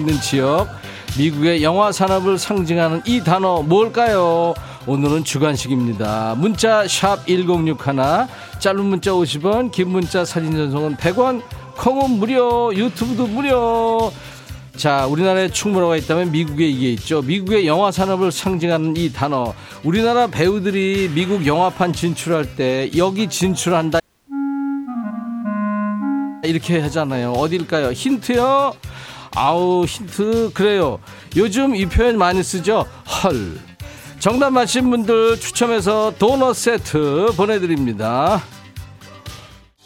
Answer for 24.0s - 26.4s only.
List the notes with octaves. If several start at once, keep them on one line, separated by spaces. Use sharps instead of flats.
C#4
B3
A#3
G#3
A#3
G#3
C#4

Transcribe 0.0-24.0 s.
있는 지역. 미국의 영화 산업을 상징하는 이 단어 뭘까요? 오늘은 주간식입니다. 문자 샵 1061, 짧은 문자 50원, 긴 문자 사진 전송은 100원, 콩은 무료, 유튜브도 무료. 자, 우리나라에 충무로가 있다면 미국에 이게 있죠. 미국의 영화 산업을 상징하는 이 단어. 우리나라 배우들이 미국 영화판 진출할 때 여기 진출한다